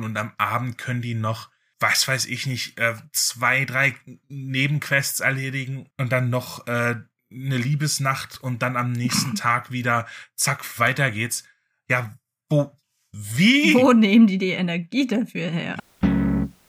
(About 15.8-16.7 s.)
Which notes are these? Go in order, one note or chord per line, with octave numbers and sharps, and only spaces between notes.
C#2 F#3 A3 C#4